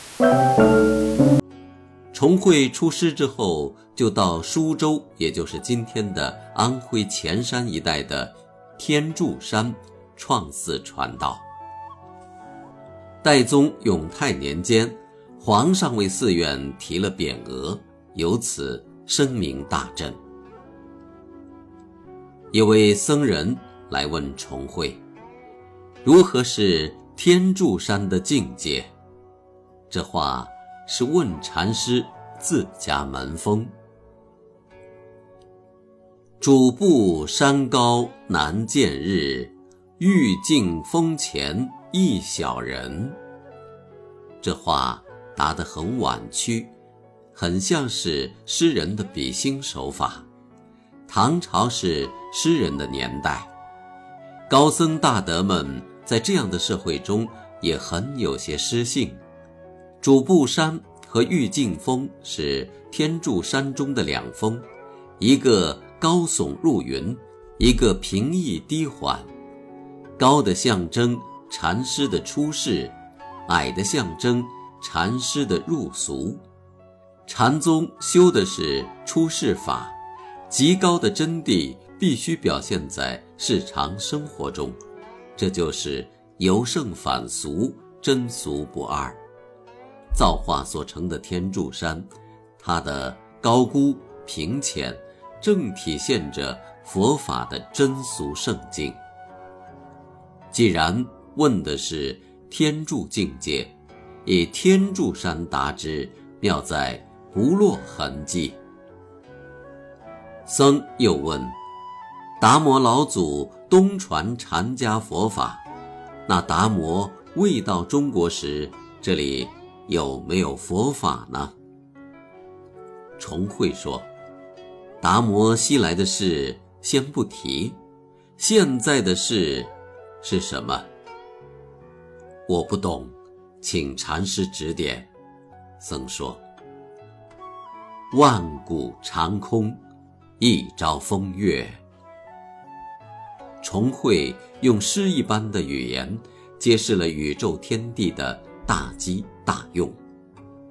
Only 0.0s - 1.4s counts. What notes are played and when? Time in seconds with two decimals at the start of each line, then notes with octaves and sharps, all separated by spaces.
0.20 B3 C#5 E5 G6
0.32 C3 G5
0.57 C2 A3 D#4 A4 C#5 F6
1.19 C#3 C4 D4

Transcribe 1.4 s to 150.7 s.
崇慧出师之后，就到舒州，也就是今天的安徽潜山一带的天柱山创寺传道。代宗永泰年间，皇上为寺院提了匾额，由此声名大振。一位僧人来问崇慧：“如何是天柱山的境界？”这话是问禅师自家门风。主步山高难见日，欲尽峰前一小人。这话答得很婉曲，很像是诗人的比兴手法。唐朝是诗人的年代，高僧大德们在这样的社会中也很有些诗性。主步山和玉净峰是天柱山中的两峰，一个高耸入云，一个平易低缓。高的象征禅师的出世，矮的象征禅师的入俗。禅宗修的是出世法，极高的真谛必须表现在日常生活中，这就是由盛反俗，真俗不二。造化所成的天柱山，它的高孤平浅，正体现着佛法的真俗圣境。既然问的是天柱境界，以天柱山答之，妙在不落痕迹。僧又问：达摩老祖东传禅家佛法，那达摩未到中国时，这里？有没有佛法呢？重慧说：“达摩西来的事先不提，现在的事是什么？我不懂，请禅师指点。”僧说：“万古长空，一朝风月。”重慧用诗一般的语言，揭示了宇宙天地的大机。大用，